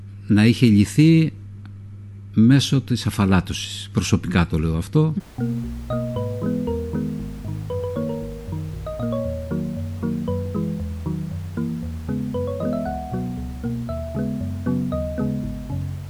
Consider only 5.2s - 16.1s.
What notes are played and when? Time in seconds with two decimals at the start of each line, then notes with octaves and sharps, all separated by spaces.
5.38 B2 A#3
5.64 B1
5.90 B2 A#3 D#5
6.16 G#2 B4
6.42 E3 G#3 B3
6.67 E2 A#4
6.93 D#3 G#3 B3
7.19 G#1
7.45 G#2 D#3
7.70 F#2 B4
7.84 B4
7.96 D#3 A#3 C#5
8.09 A#4
8.22 G#1
8.48 F#2 D#3
8.73 A#1
8.86 D#5
8.99 A#2 A#3 D#5
9.12 C#5
9.25 E2
9.51 D#3 F#3 A#3
9.76 F#2
10.03 D#3 F#3 A#3
10.28 F#2 B4
10.55 E3 G#3
10.80 E2
11.06 D#3 F#3
11.31 F#2
11.57 E3 A#3
11.83 E2
12.08 C#3 G#3 B3
12.34 F#2 B4
12.47 C#5
12.60 E3 G#3 B3 D#5
12.73 E5
12.86 C#2 F#5
13.11 B2 F#3 B3
13.37 C#2
13.64 B2 A#3
13.89 D#2 E5
14.15 C#3 G#3 B3
14.41 F#2
14.66 C#3 F#3 B3
14.92 D#2 D#5
15.18 C#3 G#3 B3
15.43 G#1
15.70 F#2 C#3